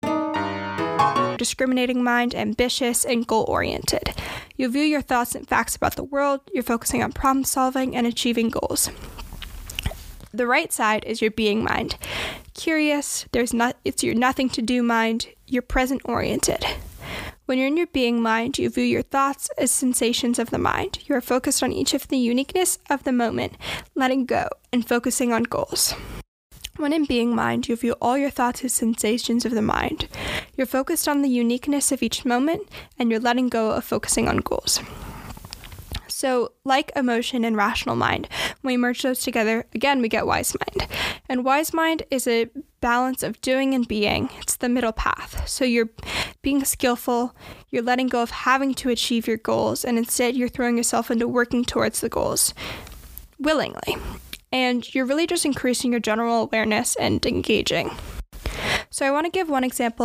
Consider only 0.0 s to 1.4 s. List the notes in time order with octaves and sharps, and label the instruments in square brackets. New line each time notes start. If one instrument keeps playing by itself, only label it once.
[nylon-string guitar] D4 D#4
[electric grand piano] G2 A#5
[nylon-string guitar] E3 [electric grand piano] G#4
[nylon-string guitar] C#3 G#5 [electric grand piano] C6 C#6
[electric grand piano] B2 C#6 [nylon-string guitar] C#5